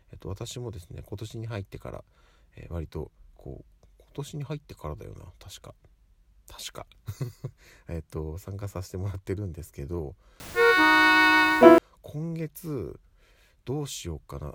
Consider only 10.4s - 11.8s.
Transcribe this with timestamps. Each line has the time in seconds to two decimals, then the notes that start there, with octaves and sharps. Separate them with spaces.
10.56 F#4 A#4
10.77 D#4
11.61 B3 E4 F4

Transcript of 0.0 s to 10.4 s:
えっと、私もですね今年に入ってから、えー、割とこう今年に入ってからだよな。確か。確か。えっと参加させてもらってるんですけど